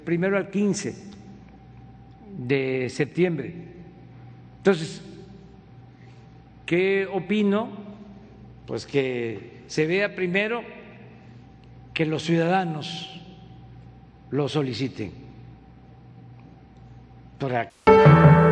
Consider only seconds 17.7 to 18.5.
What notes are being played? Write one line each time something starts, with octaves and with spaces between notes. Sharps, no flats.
G3 A4
E2
E2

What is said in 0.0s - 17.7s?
primero al 15 de septiembre. Entonces, ¿qué opino? Pues que se vea primero que los ciudadanos lo soliciten, para